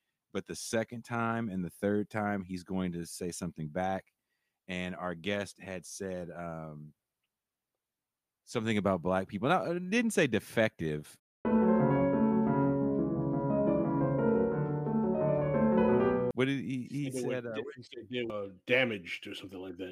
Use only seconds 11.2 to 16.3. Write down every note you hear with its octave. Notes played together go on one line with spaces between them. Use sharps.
A3 B4
F#3
C5
C#3
C#5
C#3
A3
F#3
C#3
C#3
G#3
E3
C#3
C#3
G#3 D#5
E3 D5
C#3 C#5
C#3 C5
A3 A#4
B4
F#3 A#4
D3
D3
A3
F#3
D#5
D3
D5
D3 C#5
A3 C5
F#3
B4
B2
G4
B2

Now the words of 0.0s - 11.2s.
but the second time and the third time, he's going to say something back. And our guest had said um, something about black people. Now, didn't say defective.